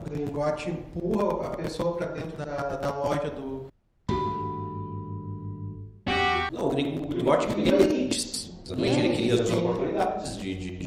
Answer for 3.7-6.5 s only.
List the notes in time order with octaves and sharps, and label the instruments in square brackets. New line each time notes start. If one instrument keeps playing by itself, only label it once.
[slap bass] G#1 G2 A3 [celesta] F#4 G4 B5
[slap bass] E2 [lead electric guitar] F#4 [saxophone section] G4